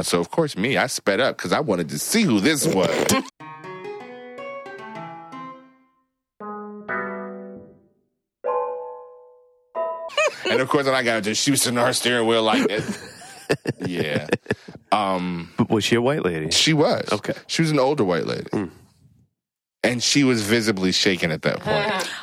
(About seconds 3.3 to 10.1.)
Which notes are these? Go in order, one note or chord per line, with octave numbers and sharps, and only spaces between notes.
D#3
F#3
G#4
B3
C#5
G4
A3
E3
C4
G#3
G3 B3 F#4 A4 E5
B4 C#5 D#5 G#5 A5 C6
A#4 E5 B5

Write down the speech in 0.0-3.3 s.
So of course, me, I sped up because I wanted to see who this was.